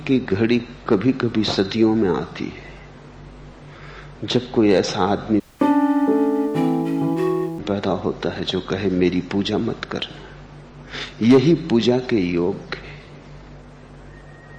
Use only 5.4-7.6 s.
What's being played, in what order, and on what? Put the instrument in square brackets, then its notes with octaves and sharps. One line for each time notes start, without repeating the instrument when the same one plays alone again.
[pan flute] C#4 [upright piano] D4
[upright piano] A3
[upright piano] E3 [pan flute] C4
[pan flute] C#4
[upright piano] E3
[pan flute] F#4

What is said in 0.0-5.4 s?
की घड़ी कभी कभी सदियों में आती है। जब कोई ऐसा आदमी